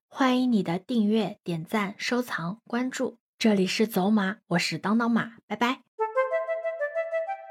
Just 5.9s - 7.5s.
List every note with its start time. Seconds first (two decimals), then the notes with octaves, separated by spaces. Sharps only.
5.99 A4
6.15 C5
6.31 E5
6.47 E5
6.63 E5
6.79 D5
6.95 E5
7.12 E5
7.27 G5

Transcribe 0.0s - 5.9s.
欢迎你的订阅、点赞、收藏、关注。这里是走马，我是当当马，拜拜。